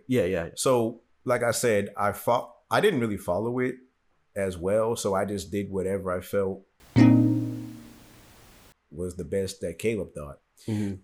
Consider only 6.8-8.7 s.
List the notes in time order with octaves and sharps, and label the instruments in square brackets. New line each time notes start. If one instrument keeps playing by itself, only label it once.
[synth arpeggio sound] A#2 A#3 C4 D4 D#4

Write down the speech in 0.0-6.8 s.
yeah yeah. So, like I said, I fought. I didn't really follow it as well, so I just did whatever I felt